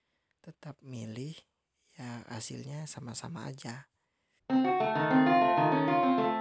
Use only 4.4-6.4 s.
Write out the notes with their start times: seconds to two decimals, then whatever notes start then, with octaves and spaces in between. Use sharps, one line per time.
4.50 C4
4.64 F#4
4.80 A3
4.95 D#3
5.10 C4
5.26 F4
5.41 A3
5.57 D#3
5.72 C#4
5.88 F4
6.03 C4
6.18 A3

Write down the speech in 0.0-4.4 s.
tetap milih ya hasilnya sama-sama aja.